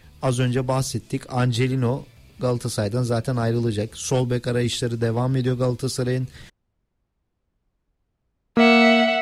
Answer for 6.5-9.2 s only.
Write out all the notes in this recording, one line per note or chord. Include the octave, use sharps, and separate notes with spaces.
A#3 E5 F#5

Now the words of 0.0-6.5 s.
Az önce bahsettik. Angelino Galatasaray'dan zaten ayrılacak. Sol bek arayışları devam ediyor Galatasaray'ın.